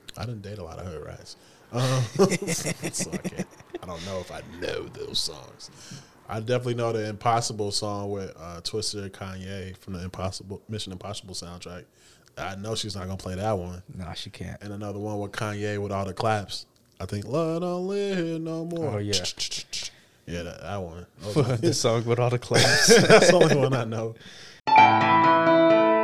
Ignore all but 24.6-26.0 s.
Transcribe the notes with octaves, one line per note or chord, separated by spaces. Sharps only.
A5
A2 G5
E3
E3
E4
A3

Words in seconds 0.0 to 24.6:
I didn't date a lot of hood rats, um, so I can't. I don't know if I know those songs. I definitely know the Impossible song with uh, Twista Kanye from the Impossible Mission Impossible soundtrack. I know she's not gonna play that one, No, she can't. and another one with Kanye with all the claps. I think "Love Don't Live Here No More." Oh, yeah. yeah, that, that one. The song with all the claps. That's the only one I know.